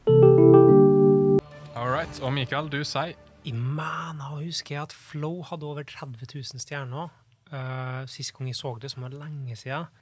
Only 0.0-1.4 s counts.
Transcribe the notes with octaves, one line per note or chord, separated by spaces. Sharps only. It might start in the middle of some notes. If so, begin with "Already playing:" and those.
C3 E3 A#3 A4
G4
E4
G4
D3 G3 A#3 D4